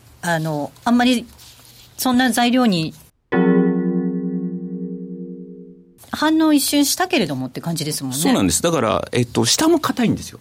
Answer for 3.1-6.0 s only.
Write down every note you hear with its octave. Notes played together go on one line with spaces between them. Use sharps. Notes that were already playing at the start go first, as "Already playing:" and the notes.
F3 F#3 C4 F4 G#4 A#4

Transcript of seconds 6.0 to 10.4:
反応一瞬したけれどもって感じですもんね。そうなんです。だから、えっと、下も硬いんですよ。